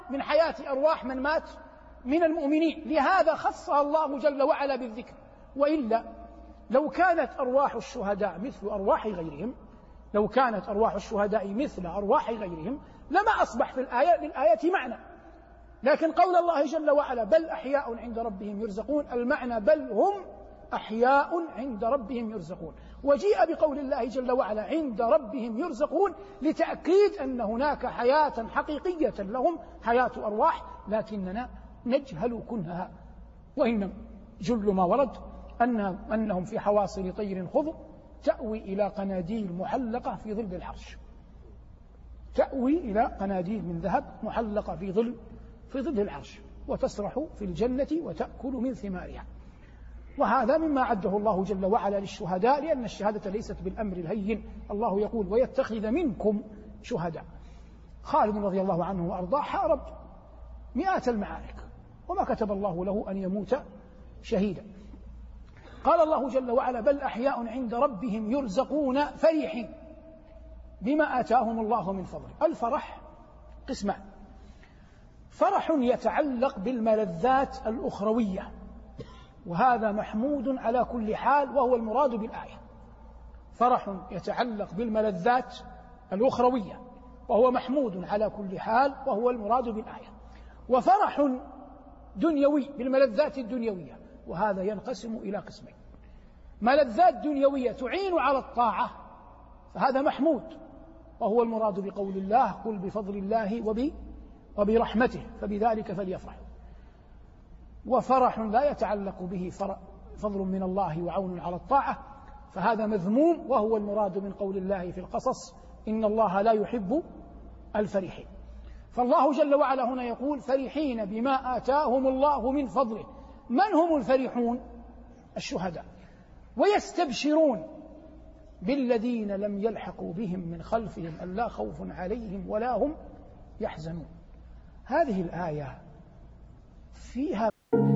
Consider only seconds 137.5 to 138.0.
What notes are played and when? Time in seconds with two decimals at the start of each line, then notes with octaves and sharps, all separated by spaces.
137.73 C#3 G#3 A#4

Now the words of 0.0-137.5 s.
من حياة أرواح من مات من المؤمنين. لهذا خصها الله جل وعلا بالذكر. وإلا لو كانت أرواح الشهداء مثل أرواح غيرهم لو كانت أرواح الشهداء مثل أرواح غيرهم لما أصبح في الآية للآية معنى. لكن قول الله جل وعلا بل أحياء عند ربهم يرزقون. المعنى بل هم أحياء عند ربهم يرزقون. وجيء بقول الله جل وعلا عند ربهم يرزقون لتأكيد أن هناك حياة حقيقية لهم حياة أرواح لكننا نجهل كنهها وإن جل ما ورد أن أنهم في حواصل طير خضر تأوي إلى قناديل محلقة في ظل العرش. تأوي إلى قناديل من ذهب محلقة في ظل في ظل العرش وتسرح في الجنة وتأكل من ثمارها. وهذا مما عده الله جل وعلا للشهداء لأن الشهادة ليست بالأمر الهين. الله يقول ويتخذ منكم شهداء. خالد رضي الله عنه وأرضاه حارب مئات المعارك وما كتب الله له أن يموت شهيدا. قال الله جل وعلا بل أحياء عند ربهم يرزقون فرحين بما آتاهم الله من فضله الفرح قسمان. فرح يتعلق بالملذات الأخروية. وهذا محمود على كل حال وهو المراد بالآية. فرح يتعلق بالملذات الأخروية وهو محمود على كل حال وهو المراد بالآية. وفرح دنيوي بالملذات الدنيوية وهذا ينقسم إلى قسمين. ملذات دنيوية تعين على الطاعة فهذا محمود وهو المراد بقول الله قل بفضل الله وب وبرحمته فبذلك فليفرحوا. وفرح لا يتعلق به فضل من الله وعون على الطاعة فهذا مذموم وهو المراد من قول الله في القصص إن الله لا يحب الفرحين. فالله جل وعلا هنا يقول فرحين بما آتاهم الله من فضله. من هم الفرحون؟ الشهداء. ويستبشرون بالذين لم يلحقوا بهم من خلفهم ألا خوف عليهم ولا هم يحزنون. هذه الآية فيها